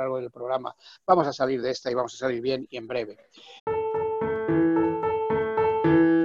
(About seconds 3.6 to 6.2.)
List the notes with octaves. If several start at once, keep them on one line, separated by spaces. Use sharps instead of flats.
A4
A4
A3
E3
A4
A4
A3
A4
E3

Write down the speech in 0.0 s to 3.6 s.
largo del programa. Vamos a salir de esta y vamos a salir bien y en breve.